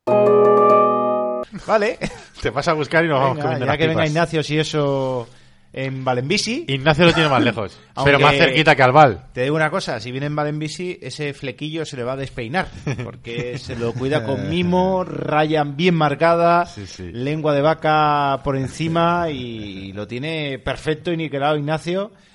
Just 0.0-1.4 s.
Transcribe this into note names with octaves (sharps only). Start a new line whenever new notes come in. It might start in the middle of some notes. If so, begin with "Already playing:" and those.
B2 G#3 D#5
D5
D5
D5
D#5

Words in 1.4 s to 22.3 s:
Vale. Te vas a buscar y nos vamos comiendo ya que venga. Ignacio, si eso en Valenbici. Ignacio lo tiene más lejos, pero más cerquita que al Val. Te digo una cosa, si viene en Valenbici, ese flequillo se le va a despeinar, porque se lo cuida con mimo, raya bien marcada, Sí, sí. lengua de vaca por encima y lo tiene perfecto y niquelado Ignacio,